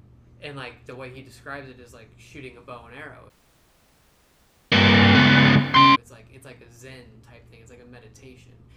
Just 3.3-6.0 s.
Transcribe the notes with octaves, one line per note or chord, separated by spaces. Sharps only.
G2 A#3
C#2 B3
C#4 C6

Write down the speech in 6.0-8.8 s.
It's like it's like a Zen type thing. It's like a meditation.